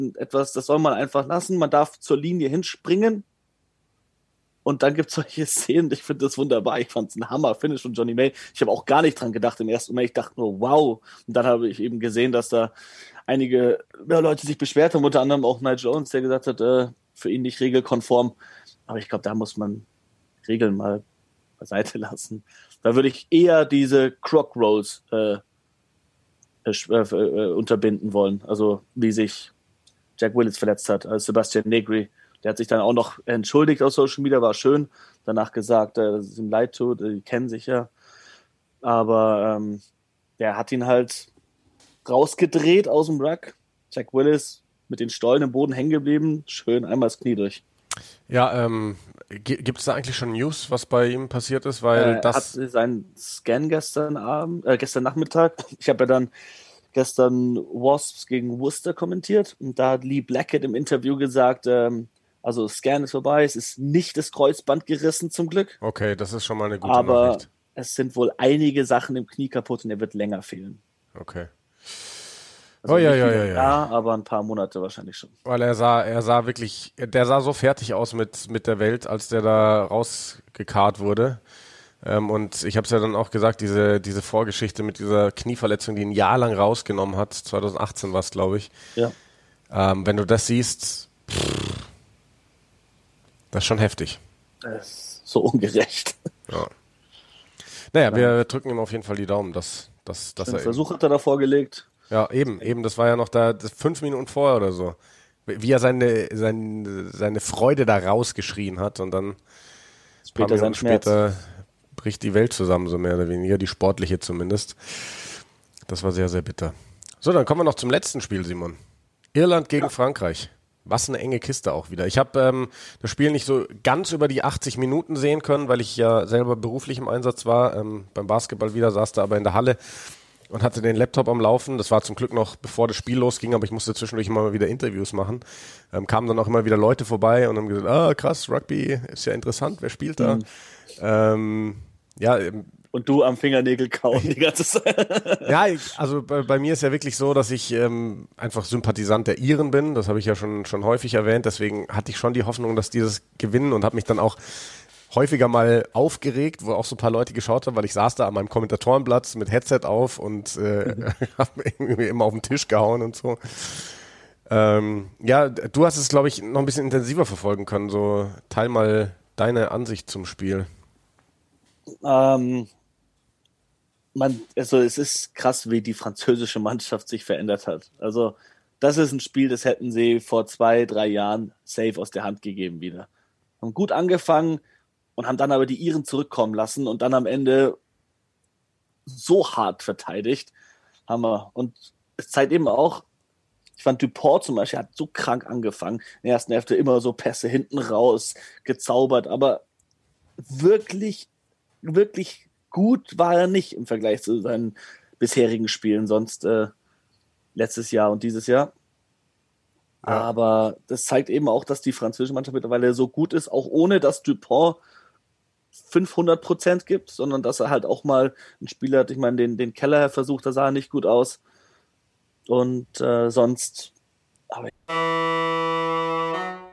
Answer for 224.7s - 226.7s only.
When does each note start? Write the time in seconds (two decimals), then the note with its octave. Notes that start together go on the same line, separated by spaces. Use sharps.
224.89 E3
226.33 F#3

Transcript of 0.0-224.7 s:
etwas, das soll man einfach lassen. Man darf zur Linie hinspringen. Und dann gibt es solche Szenen, ich finde das wunderbar. Ich fand es ein Hammer-Finish von Johnny May. Ich habe auch gar nicht dran gedacht im ersten Moment. Ich dachte nur, wow. Und dann habe ich eben gesehen, dass da einige ja, Leute sich beschwert haben, unter anderem auch Nigel Jones, der gesagt hat, äh, für ihn nicht regelkonform. Aber ich glaube, da muss man Regeln mal beiseite lassen. Da würde ich eher diese Croc Rolls äh, unterbinden wollen. Also wie sich Jack Willis verletzt hat, als Sebastian Negri. Der hat sich dann auch noch entschuldigt auf Social Media, war schön. Danach gesagt, äh, dass es ihm leid tut, die kennen sich ja. Aber ähm, der hat ihn halt rausgedreht aus dem Ruck. Jack Willis mit den Stollen im Boden hängen geblieben, schön einmal das Knie durch. Ja, ähm, gibt es da eigentlich schon News, was bei ihm passiert ist? Weil äh, das hat seinen Scan gestern Abend, äh, gestern Nachmittag. Ich habe ja dann gestern Wasps gegen Worcester kommentiert und da hat Lee Blackett im Interview gesagt, ähm, also Scan ist vorbei, es ist nicht das Kreuzband gerissen zum Glück. Okay, das ist schon mal eine gute aber Nachricht. es sind wohl einige Sachen im Knie kaputt und er wird länger fehlen. Okay. Also oh ja, ja, ja, ja. aber ein paar Monate wahrscheinlich schon. Weil er sah, er sah wirklich, der sah so fertig aus mit, mit der Welt, als der da rausgekarrt wurde. Ähm, und ich habe es ja dann auch gesagt, diese, diese Vorgeschichte mit dieser Knieverletzung, die ein Jahr lang rausgenommen hat, 2018 war es, glaube ich. Ja. Ähm, wenn du das siehst, pff, das ist schon heftig. Das ist so ungerecht. Ja. Naja, wir drücken ihm auf jeden Fall die Daumen, dass, dass, dass er. Versuch hat er da vorgelegt. Ja, eben, eben, das war ja noch da fünf Minuten vorher oder so. Wie er seine, seine, seine Freude da rausgeschrien hat und dann später, sein später bricht die Welt zusammen, so mehr oder weniger, die sportliche zumindest. Das war sehr, sehr bitter. So, dann kommen wir noch zum letzten Spiel, Simon. Irland gegen ja. Frankreich. Was eine enge Kiste auch wieder. Ich habe ähm, das Spiel nicht so ganz über die 80 Minuten sehen können, weil ich ja selber beruflich im Einsatz war. Ähm, beim Basketball wieder saß da aber in der Halle und hatte den Laptop am Laufen. Das war zum Glück noch bevor das Spiel losging, aber ich musste zwischendurch immer mal wieder Interviews machen. Ähm, kamen dann auch immer wieder Leute vorbei und haben gesagt, ah krass, Rugby ist ja interessant, wer spielt da? Mhm. Ähm, ja, ähm, und du am Fingernägel kauen die ganze Zeit. ja, also bei, bei, mir ist ja wirklich so, dass ich ähm, einfach Sympathisant der Iren bin. Das habe ich ja schon, schon häufig erwähnt. Deswegen hatte ich schon die Hoffnung, dass die das gewinnen und habe mich dann auch häufiger mal aufgeregt, wo auch so ein paar Leute geschaut haben, weil ich saß da an meinem Kommentatorenplatz mit Headset auf und äh, mhm. habe irgendwie immer auf den Tisch gehauen und so. Ähm, ja, du hast es, glaube ich, noch ein bisschen intensiver verfolgen können. So, teil mal deine Ansicht zum Spiel. Ähm, man, also es ist krass, wie die französische Mannschaft sich verändert hat. Also das ist ein Spiel, das hätten sie vor zwei, drei Jahren safe aus der Hand gegeben wieder. Haben gut angefangen und haben dann aber die Iren zurückkommen lassen und dann am Ende so hart verteidigt. Haben wir. Und es zeigt eben auch, ich fand Duport zum Beispiel hat so krank angefangen. In der ersten Hälfte immer so Pässe hinten raus, gezaubert, aber wirklich, wirklich gut war er nicht im Vergleich zu seinen bisherigen Spielen, sonst äh, letztes Jahr und dieses Jahr. Ja. Aber das zeigt eben auch, dass die französische Mannschaft mittlerweile so gut ist, auch ohne dass Dupont 500 Prozent gibt, sondern dass er halt auch mal ein Spieler hat. Ich meine, den, den Keller versucht, da sah er nicht gut aus. Und äh, sonst aber